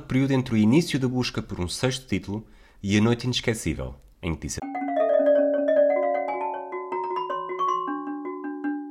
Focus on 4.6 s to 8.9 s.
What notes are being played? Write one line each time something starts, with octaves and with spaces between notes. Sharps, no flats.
C#4 G5
F#5
C#4
F5
D#5
A4 E5
D5
D#5
C#4
D5
C#4 C#5
C#4 C#5
D#5
C#4 D5
F#5
F#4
F5
C#5 F#5
G#5
F#4
A5
C#5
F#4
F#4 A#5
A#5
F#4
B5
C#5 C6
F#4
C#6
F#4 C6
D4
D4
F#4
D4
D4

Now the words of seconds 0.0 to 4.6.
o período entre o início da busca por um sexto título e a noite inesquecível em que disse